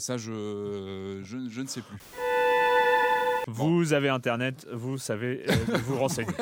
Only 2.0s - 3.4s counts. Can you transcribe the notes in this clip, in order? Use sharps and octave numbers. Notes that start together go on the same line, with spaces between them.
B4 A5